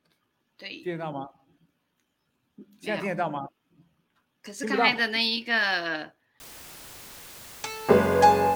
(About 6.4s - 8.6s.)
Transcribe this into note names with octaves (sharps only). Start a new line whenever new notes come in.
A4
F#1 G#3 B4
G#5 A5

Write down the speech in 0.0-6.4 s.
对，听得到吗？现在听得到吗？可是刚才的那一个